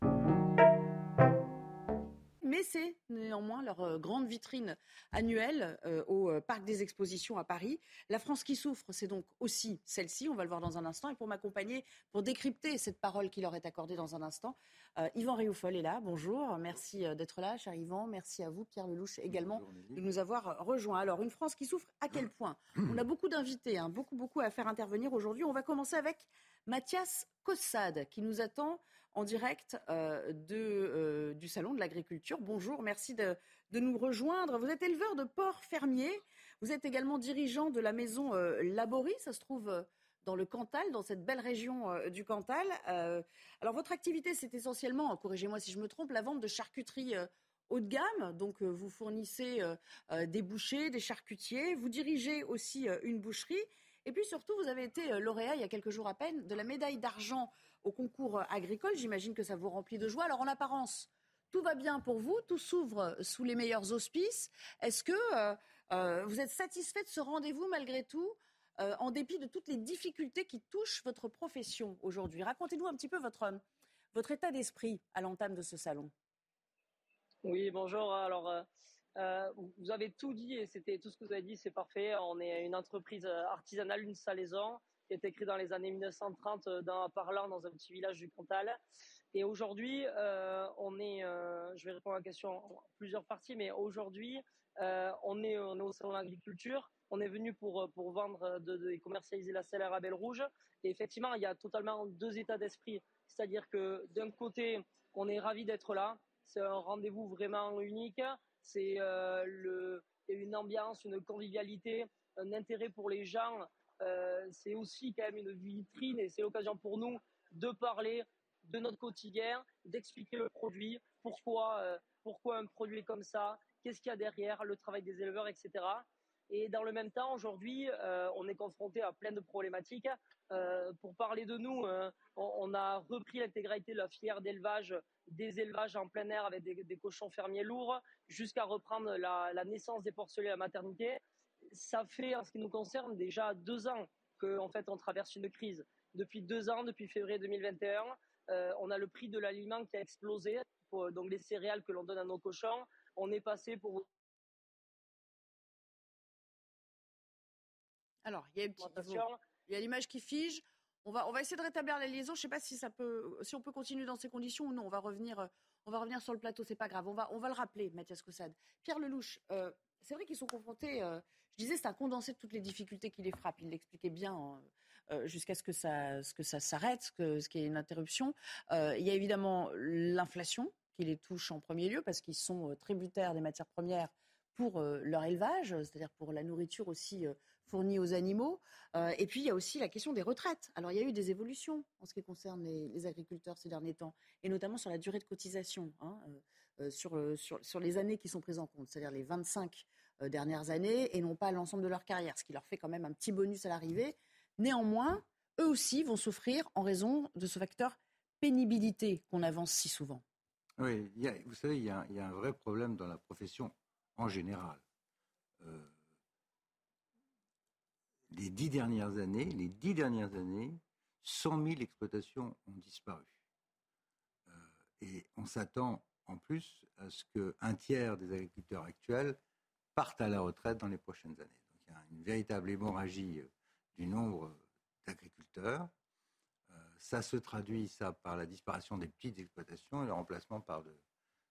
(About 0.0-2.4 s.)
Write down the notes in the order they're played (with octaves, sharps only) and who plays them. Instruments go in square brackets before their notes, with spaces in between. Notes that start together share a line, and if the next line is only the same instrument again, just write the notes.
[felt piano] A#1 C#3
D#3 F#3
[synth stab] E4 A#4
C3 E3 C4
D2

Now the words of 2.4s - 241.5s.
Mais c'est néanmoins leur grande vitrine annuelle au Parc des Expositions à Paris. La France qui souffre, c'est donc aussi celle-ci. On va le voir dans un instant. Et pour m'accompagner, pour décrypter cette parole qui leur est accordée dans un instant, Yvan Rioufol est là. Bonjour. Merci euh, d'être là, cher Yvan. Merci à vous, Pierre Lelouch, également de nous avoir rejoints. Alors, une France qui souffre, à quel point? On a beaucoup d'invités, hein, beaucoup, beaucoup à faire intervenir aujourd'hui. On va commencer avec Mathias Cossade, qui nous attend en direct euh, de, euh, du Salon de l'Agriculture. Bonjour, merci de, nous rejoindre. Vous êtes éleveur de porcs fermiers. Vous êtes également dirigeant de la maison Laborie. Ça se trouve dans le Cantal, dans cette belle région euh, du Cantal. Euh, alors votre activité, c'est essentiellement, corrigez-moi si je me trompe, la vente de charcuterie euh, haut de gamme. Donc vous fournissez des bouchers, des charcutiers, vous dirigez aussi une boucherie. Et puis surtout, vous avez été lauréat il y a quelques jours à peine de la médaille d'argent au concours agricole. J'imagine que ça vous remplit de joie. Alors en apparence, tout va bien pour vous, tout s'ouvre sous les meilleurs auspices. Est-ce que vous êtes satisfait de ce rendez-vous malgré tout euh, en dépit de toutes les difficultés qui touchent votre profession aujourd'hui. Racontez-nous un petit peu votre, votre état d'esprit à l'entame de ce salon. Oui, bonjour. Alors, euh, euh, vous avez tout dit et c'était tout ce que vous avez dit, c'est parfait. On est une entreprise artisanale, une salaison, qui a été créée dans les années 1930 dans Parlant, dans un petit village du Cantal. Et aujourd'hui, on est, je vais répondre à la question en plusieurs parties, mais aujourd'hui, on, est, on est au salon de l'agriculture on est venu pour, euh, pour vendre euh, de, et commercialiser la selle à belle rouge. Et effectivement, il y a totalement deux états d'esprit. C'est-à-dire que d'un côté, on est ravi d'être là. C'est un rendez-vous vraiment unique. C'est euh, une ambiance, une convivialité, un intérêt pour les gens. c'est aussi quand même une vitrine et c'est l'occasion pour nous de parler de notre quotidien, d'expliquer le produit, pourquoi, pourquoi un produit est comme ça, qu'est-ce qu'il y a derrière, le travail des éleveurs, etc. Et dans le même temps, aujourd'hui, euh, on est confronté à plein de problématiques. Euh, pour parler de nous, euh, on, a repris l'intégralité de la filière d'élevage, des élevages en plein air avec des, cochons fermiers lourds, jusqu'à reprendre la, naissance des porcelets à la maternité. Ça fait, en ce qui nous concerne, déjà deux ans qu'en fait, on traverse une crise. Depuis deux ans, depuis février 2021, on a le prix de l'aliment qui a explosé, donc les céréales que l'on donne à nos cochons. On est passé pour Alors, il y a il y a l'image qui fige. On va, on va essayer de rétablir la liaison. Je ne sais pas si, ça peut, si on peut continuer dans ces conditions ou non. On va revenir, on va revenir sur le plateau. C'est pas grave. On va, on va le rappeler, Mathias Coussade. Pierre Lelouch, euh, c'est vrai qu'ils sont confrontés. Euh, je disais, c'est un condensé de toutes les difficultés qui les frappent. Il l'expliquait bien euh, jusqu'à ce que ça, ce que ça s'arrête, ce, ce qui est une interruption. il y a évidemment l'inflation qui les touche en premier lieu parce qu'ils sont tributaires des matières premières pour euh, leur élevage, c'est-à-dire pour la nourriture aussi euh, fournie aux animaux. Euh, et puis, il y a aussi la question des retraites. Alors, il y a eu des évolutions en ce qui concerne les, agriculteurs ces derniers temps, et notamment sur la durée de cotisation, hein, sur, les années qui sont prises en compte, c'est-à-dire les 25 dernières années, et non pas l'ensemble de leur carrière, ce qui leur fait quand même un petit bonus à l'arrivée. Néanmoins, eux aussi vont souffrir en raison de ce facteur pénibilité qu'on avance si souvent. Oui, vous savez, il y, a, un vrai problème dans la profession en général. Euh, les dix dernières années, les dix dernières années, 100 000 exploitations ont disparu. Euh, et on s'attend en plus à ce qu'un tiers des agriculteurs actuels partent à la retraite dans les prochaines années. Donc il y a une véritable hémorragie euh, du nombre d'agriculteurs. ça se traduit par la disparition des petites exploitations et le remplacement par de,